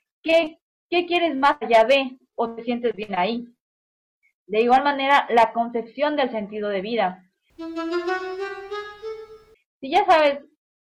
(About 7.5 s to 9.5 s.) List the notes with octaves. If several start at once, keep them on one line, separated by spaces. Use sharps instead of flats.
E4
E4
F4
F#4
G4
G#4
A4